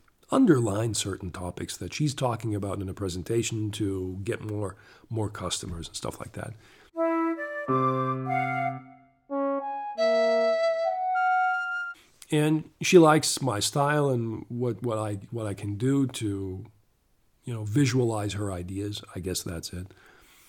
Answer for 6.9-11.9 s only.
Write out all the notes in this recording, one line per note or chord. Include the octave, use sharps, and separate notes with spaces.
E4
D5
C3 C5 D6
F5 F#5
C#4
G#5
A#3 E5
F#5
F6